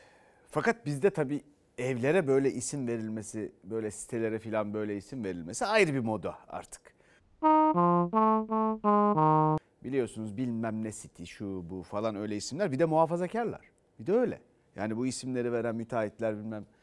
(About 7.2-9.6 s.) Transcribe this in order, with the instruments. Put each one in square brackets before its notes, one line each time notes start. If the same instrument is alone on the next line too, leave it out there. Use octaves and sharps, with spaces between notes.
[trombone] D#4
F3
A3
A3
G#3
D#3